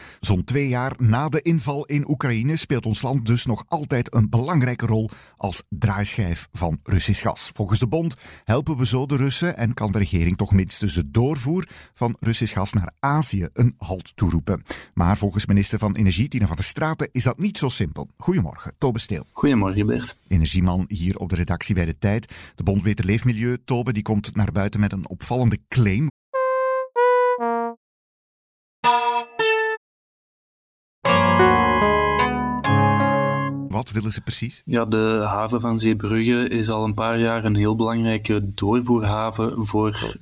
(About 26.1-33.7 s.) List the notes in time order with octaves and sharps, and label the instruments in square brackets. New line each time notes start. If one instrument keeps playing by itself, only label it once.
[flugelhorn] C5
B4
A#3
[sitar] A#3
A4
[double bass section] G2 F3 [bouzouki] A#3 C5 C#5 [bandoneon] G#5 B5 C6
[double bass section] D2 [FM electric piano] F#4
[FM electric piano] G#3
[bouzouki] B3
[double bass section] G#2 C#3 [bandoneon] C#5 C6 [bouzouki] G#5
[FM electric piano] C#4